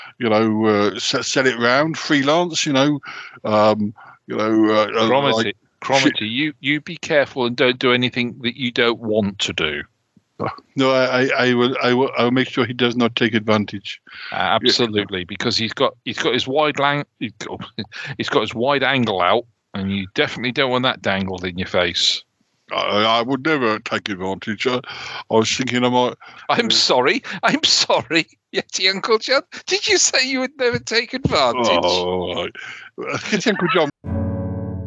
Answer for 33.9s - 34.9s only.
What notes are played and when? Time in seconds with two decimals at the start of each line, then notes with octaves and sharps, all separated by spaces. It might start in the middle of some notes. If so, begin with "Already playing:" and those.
34.04 F#2 A2 D3